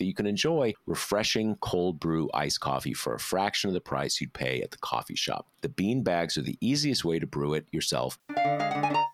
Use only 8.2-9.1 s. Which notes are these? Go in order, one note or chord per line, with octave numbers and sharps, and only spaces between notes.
D4
F5
D3
G#3 F5
F#5
D3
G#5
D4
A#5